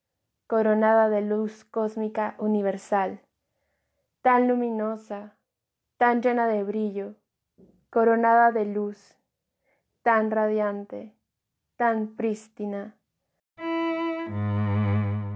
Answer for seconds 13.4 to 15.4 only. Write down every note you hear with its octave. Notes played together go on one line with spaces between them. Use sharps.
E4
G#2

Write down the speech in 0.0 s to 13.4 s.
coronada de luz cósmica universal, tan luminosa, tan llena de brillo, coronada de luz, tan radiante, tan prístina.